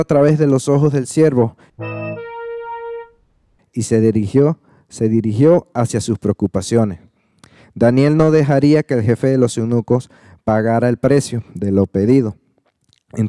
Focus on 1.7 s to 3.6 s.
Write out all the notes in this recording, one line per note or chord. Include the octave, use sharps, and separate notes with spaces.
A2 E3 D#5 E7
A#4